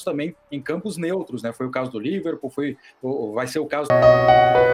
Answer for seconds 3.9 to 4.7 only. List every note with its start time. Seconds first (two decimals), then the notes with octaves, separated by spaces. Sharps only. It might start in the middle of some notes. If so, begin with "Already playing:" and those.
Already playing: B2 C#5 D#5
4.02 D#5
4.28 F#5
4.55 B4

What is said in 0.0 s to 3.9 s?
também em campos neutros, né? Foi o caso do Liverpool, foi, vai ser o caso